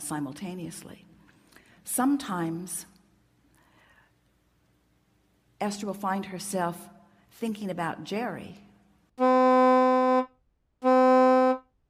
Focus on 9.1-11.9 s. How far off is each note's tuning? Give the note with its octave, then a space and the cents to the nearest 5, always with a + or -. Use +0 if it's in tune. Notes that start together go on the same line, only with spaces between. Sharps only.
C4 -40
C4 -30